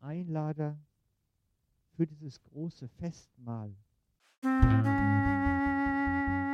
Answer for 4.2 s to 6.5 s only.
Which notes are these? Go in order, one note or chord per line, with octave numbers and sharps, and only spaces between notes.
C4
A#2
A2
C#4
G#2
G2
F2
F2
E2
F2
F#2